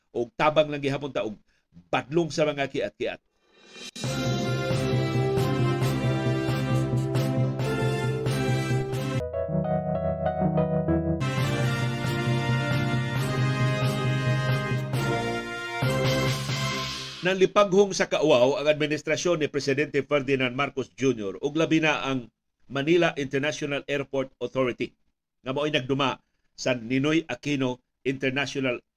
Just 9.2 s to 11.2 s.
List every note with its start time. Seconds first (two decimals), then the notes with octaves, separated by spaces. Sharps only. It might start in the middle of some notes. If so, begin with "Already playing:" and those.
Already playing: E2 B4 D#5
9.33 C#5 E5
9.49 D#3 F#3
9.64 D#5 F#5
9.95 E2 C#5 E5
10.26 D#5 F#5
10.42 D#3 F#3
10.57 B4 D#5
10.88 E2 E4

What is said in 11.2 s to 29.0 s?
Nanlipaghong sa kauaw ang administrasyon ni Presidente Ferdinand Marcos Jr. ug labi na ang Manila International Airport Authority nga mao'y nagduma sa Ninoy Aquino International